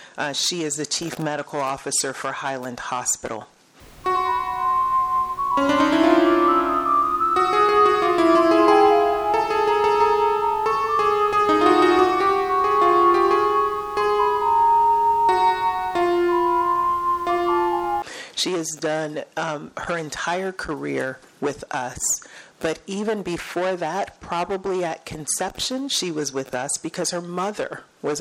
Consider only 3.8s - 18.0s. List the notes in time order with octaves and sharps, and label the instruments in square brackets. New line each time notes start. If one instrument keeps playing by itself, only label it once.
[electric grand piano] F#4 [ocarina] C#6
[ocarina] C6
B5
C6
C#6
B5
[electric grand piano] C#4 [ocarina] C6
[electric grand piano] D4
D#4
E4
F4
[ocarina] D6
E6
D#6
D6
D#6
E6
[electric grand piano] F#4 [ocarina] D#6
[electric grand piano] G#4
G#4
F#4
[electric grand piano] F4 [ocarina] D6
[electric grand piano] E4
[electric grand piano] E4 [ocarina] C6
[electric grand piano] G#4
[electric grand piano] G#4 [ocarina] G5
[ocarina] F5
G#5
[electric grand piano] A4 [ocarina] A5 A#5
[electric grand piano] G#4
[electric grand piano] G#4 [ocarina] A#5
[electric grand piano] A4
[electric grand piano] G#4 [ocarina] A#5
[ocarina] A5
A#5
A5
[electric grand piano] A4 [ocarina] C#6
[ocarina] D6
[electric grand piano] G#4
[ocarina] D#6
[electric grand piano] G#4 [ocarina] D#6
[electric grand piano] D#4
F4
F#4
F#4
[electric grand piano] F#4 [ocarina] D6
[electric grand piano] G4 [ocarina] D6
[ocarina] C#6
[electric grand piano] G#4
F4
G4
G#4
[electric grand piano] G#4 [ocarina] C6
[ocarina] B5
A#5
[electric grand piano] F#4
F4
[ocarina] C6
B5
C6
[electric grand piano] F4 [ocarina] D6
[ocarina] A5
G#5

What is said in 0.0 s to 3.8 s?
uh, she is the chief medical officer for Highland Hospital.